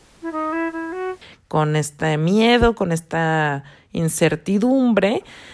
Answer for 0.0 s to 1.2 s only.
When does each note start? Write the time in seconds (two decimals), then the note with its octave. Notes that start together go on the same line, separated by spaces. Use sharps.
0.22 E4
0.32 D#4
0.52 E4
0.72 E4
0.92 F#4